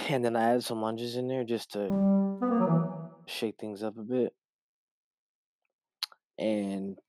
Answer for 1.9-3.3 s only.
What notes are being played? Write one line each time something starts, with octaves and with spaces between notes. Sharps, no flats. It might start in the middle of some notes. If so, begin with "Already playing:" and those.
Already playing: G3
B3
A#3
F#3
E3